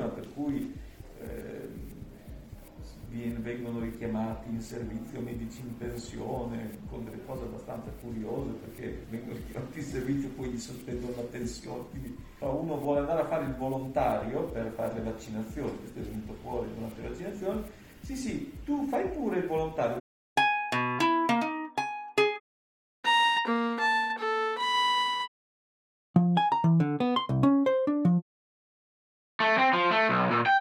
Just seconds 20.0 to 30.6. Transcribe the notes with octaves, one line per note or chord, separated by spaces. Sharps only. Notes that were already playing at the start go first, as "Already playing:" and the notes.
G#5
B2
E4
A#3
D#4
G#5
G#4
A#5
A#3
A5
A4
B5
F3
G#5
A#5
E3
D3
B3
C6
C2
C#4
C5
D4
F3
A3
C4
F3
A3
B1
A#2
G5